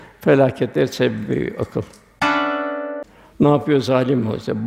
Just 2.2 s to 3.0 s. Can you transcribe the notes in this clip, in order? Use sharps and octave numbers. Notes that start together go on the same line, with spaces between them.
C#4 D4 A4 B4 E5 F#5